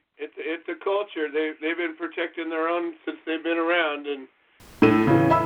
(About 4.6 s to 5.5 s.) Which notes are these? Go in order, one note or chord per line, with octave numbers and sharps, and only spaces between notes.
A2 A4 D#7
C#3 E3
E5 B5 E6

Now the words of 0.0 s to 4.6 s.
It's it's a culture. They they've been protecting their own since they've been around, and